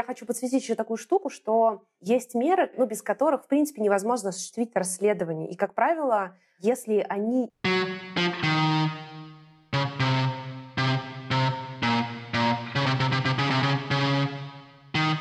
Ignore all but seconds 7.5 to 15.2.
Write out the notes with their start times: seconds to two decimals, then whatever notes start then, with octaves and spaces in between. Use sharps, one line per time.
7.65 F#3
8.17 F3
8.43 D#3
9.73 C#3
10.00 C3
10.78 C3
11.31 C3
11.83 A#2
12.34 A#2
12.76 C#3
12.86 C3
13.00 C3
13.12 C3
13.25 C3
13.38 C#3
13.50 C3
13.63 C#3
13.91 C#3
14.95 D#3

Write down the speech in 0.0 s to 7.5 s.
хочу подсветить еще такую штуку, что есть меры, ну, без которых, в принципе, невозможно осуществить расследование. И, как правило, если они